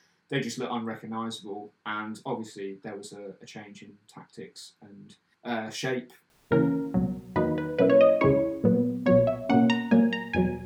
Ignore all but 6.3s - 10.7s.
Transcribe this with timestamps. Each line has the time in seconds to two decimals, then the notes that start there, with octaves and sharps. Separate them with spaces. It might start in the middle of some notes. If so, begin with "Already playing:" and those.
6.51 D#2 C#3 E3 A#3 C#4 A#4
6.94 C#2 B2 F#3
7.36 E2 D#3 F#3 A#3 D#4 B4
7.58 B4
7.78 B2 F#3 A#3 C#4 E4 B4
7.90 C#5
8.01 D#5
8.21 C#2 C#3 G#3 C#4 E4 C#5
8.64 A#2 F#3 B3
9.06 B1 A#2 F#3 B3 C#5
9.27 E5
9.49 B2 A#3 C#4 F#5
9.70 A#5
9.91 A#2 F#3 A#3 G#5
10.13 A#5
10.33 E2 B2 F#3 G#5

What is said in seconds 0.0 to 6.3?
they just looked unrecognisable. And obviously, there was a, a change in tactics and uh, shape